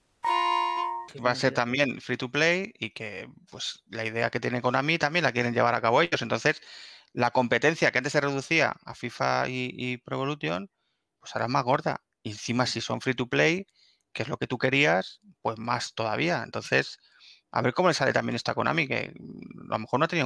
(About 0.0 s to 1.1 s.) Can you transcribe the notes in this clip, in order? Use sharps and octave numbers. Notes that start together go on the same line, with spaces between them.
F4 A#5 B5 C#6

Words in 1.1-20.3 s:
va, a ser también free to play y que pues la idea que tiene Konami también la quieren llevar a cabo ellos. Entonces, la competencia que antes se reducía a FIFA y, y Pro Evolution, pues ahora es más gorda. Y encima si son free to play, que es lo que tú querías, pues más todavía. Entonces, a ver cómo le sale también esta Konami, que a lo mejor no ha tenido